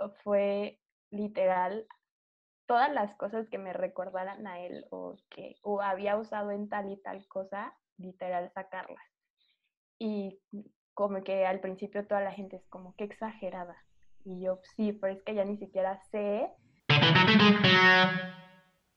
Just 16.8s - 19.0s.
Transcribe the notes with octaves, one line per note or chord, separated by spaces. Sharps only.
D3
E3
F#3
A3
G#3
F#3